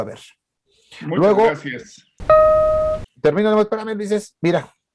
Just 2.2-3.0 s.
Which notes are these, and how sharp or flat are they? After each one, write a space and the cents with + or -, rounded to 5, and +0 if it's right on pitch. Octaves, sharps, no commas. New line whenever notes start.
D#5 +0 D#6 +25